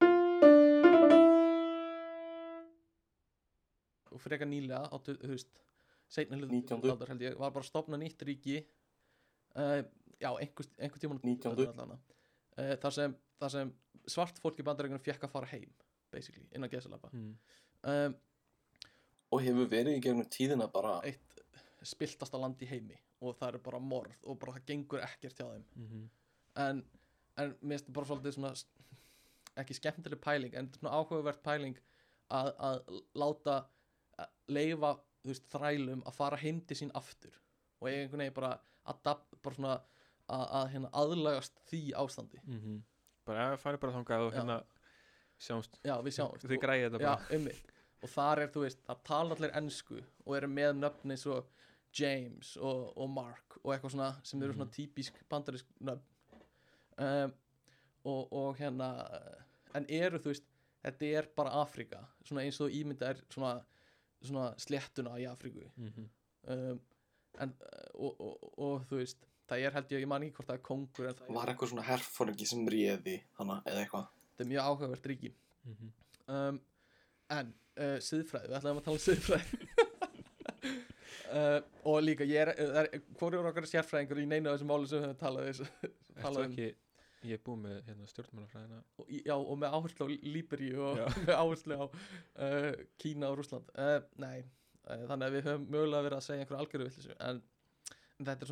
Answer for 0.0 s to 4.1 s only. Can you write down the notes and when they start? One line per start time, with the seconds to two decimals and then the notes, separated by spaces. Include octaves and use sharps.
0.01 F4
0.42 D4
0.83 F4
0.93 E4
1.02 D4
1.10 E4